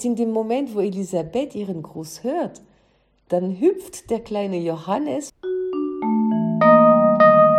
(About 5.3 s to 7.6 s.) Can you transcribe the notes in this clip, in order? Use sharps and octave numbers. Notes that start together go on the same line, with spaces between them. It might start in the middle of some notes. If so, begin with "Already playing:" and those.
F#4
D4
A3
E3
A#3 D#5
G3
D#3 D#5